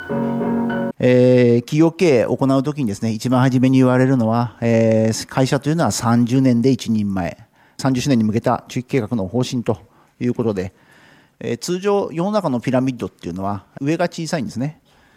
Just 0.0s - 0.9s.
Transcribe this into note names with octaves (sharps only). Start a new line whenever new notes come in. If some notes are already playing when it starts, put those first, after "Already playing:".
Already playing: F#6
C#3 F#3 A#3
C#3 F#3 A#3
C#3 F#3 A#3 F#6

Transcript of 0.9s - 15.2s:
えー企業経営を行うときにですね、一番初めに言われるのは、えー会社というのは30年で一人前、30周年に向けた中期計画の方針と いうことで、えー通常世の中のピラミッドっていうのは上が小さいんですね。